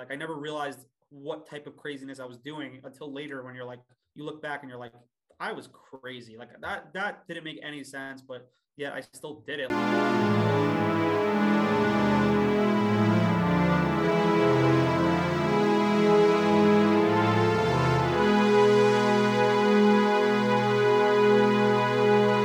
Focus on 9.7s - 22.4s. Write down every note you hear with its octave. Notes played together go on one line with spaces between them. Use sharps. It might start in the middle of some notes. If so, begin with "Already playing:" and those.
Already playing: B2 G#3 D4 F4
A2 E3 G#3 D4
G#2 E3 G#3 E4
A2 E3 G#3 D4
E2 C3 E3 G#3
B2 G#3 E4
A2 F3 G#3
E2 D3 F3 D4
F2 E3 G#3 E4
F2 C3 E3 G#3 E4
F2 D3 F3 E4
B2 G#3 E4 G#4
F2 E3 G#3
G#2 E3 G#3
A2 F3 G#3 F4 A4
E2 C3 E3
B2 G#3 G#4 B4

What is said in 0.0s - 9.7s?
Like i never realized what type of craziness I was doing until later when you're like, you look back and you're like, I was crazy. Like that that didn't make any sense, but yeah, I still did it.